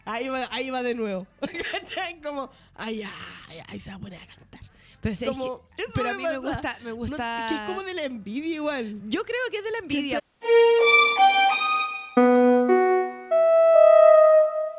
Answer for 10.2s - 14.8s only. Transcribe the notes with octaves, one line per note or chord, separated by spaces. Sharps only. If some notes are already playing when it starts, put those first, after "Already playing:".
A#4
D6
G5
D#6
B3
F#4
E5
D#5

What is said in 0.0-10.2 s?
Ahí va, ahí va de nuevo. ¿Cachai? Como, ah, ya, ya, ahí se va a poner a cantar. Pero, es Como, que- pero a mí me gusta, me No, gusta. que es como de la envidia igual. Yo creo que es de la envidia.